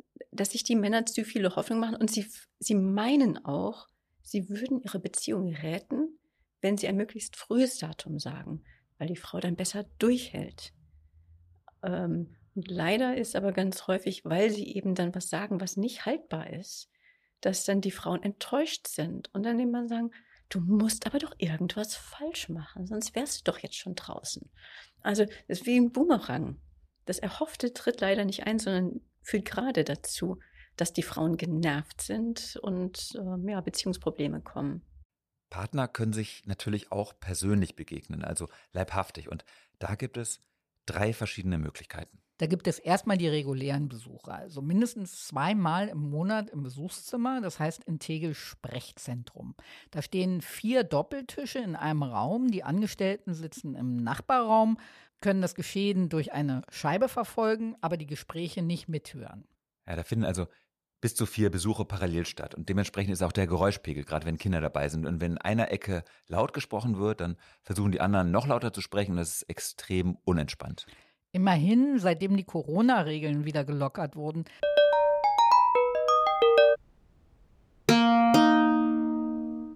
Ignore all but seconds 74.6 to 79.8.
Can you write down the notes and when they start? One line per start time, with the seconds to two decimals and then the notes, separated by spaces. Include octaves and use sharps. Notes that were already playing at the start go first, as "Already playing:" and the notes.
74.63 D5
74.77 D5
74.93 A#5
75.24 G#5
75.39 A#5
75.52 B5
75.75 B4
75.95 D#5
76.08 D#6
76.27 G5
76.42 A#4
76.58 D5
77.89 A#3
78.34 D#4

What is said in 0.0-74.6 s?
dass sich die Männer zu viele Hoffnung machen und sie, sie meinen auch, sie würden ihre Beziehung retten, wenn sie ein möglichst frühes Datum sagen, weil die Frau dann besser durchhält. Ähm, leider ist aber ganz häufig, weil sie eben dann was sagen, was nicht haltbar ist, dass dann die Frauen enttäuscht sind und dann immer sagen, du musst aber doch irgendwas falsch machen, sonst wärst du doch jetzt schon draußen. Also das ist wie ein Boomerang. Das Erhoffte tritt leider nicht ein, sondern führt gerade dazu, dass die Frauen genervt sind und äh, ja, Beziehungsprobleme kommen. Partner können sich natürlich auch persönlich begegnen, also leibhaftig. Und da gibt es drei verschiedene Möglichkeiten. Da gibt es erstmal die regulären Besucher, also mindestens zweimal im Monat im Besuchszimmer, das heißt in Tegel Sprechzentrum. Da stehen vier Doppeltische in einem Raum, die Angestellten sitzen im Nachbarraum, können das Geschehen durch eine Scheibe verfolgen, aber die Gespräche nicht mithören. Ja, da finden also bis zu vier Besuche parallel statt. Und dementsprechend ist auch der Geräuschpegel, gerade wenn Kinder dabei sind. Und wenn in einer Ecke laut gesprochen wird, dann versuchen die anderen noch lauter zu sprechen. Das ist extrem unentspannt. Immerhin, seitdem die Corona-Regeln wieder gelockert wurden,